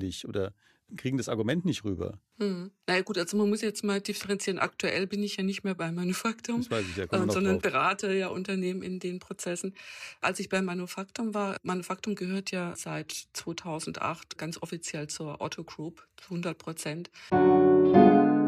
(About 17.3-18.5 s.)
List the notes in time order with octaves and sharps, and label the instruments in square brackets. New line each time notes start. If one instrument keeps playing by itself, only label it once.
[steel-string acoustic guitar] F#2 D3 F#3 F#4
D3 G#3 B3 F4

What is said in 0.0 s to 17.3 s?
nicht oder kriegen das Argument nicht rüber. Hm. Naja gut, also man muss jetzt mal differenzieren. Aktuell bin ich ja nicht mehr bei Manufaktum, weiß ich, ja, äh, sondern drauf. berate ja Unternehmen in den Prozessen. Als ich bei Manufaktum war, Manufaktum gehört ja seit 2008 ganz offiziell zur Otto Group, 100 Prozent.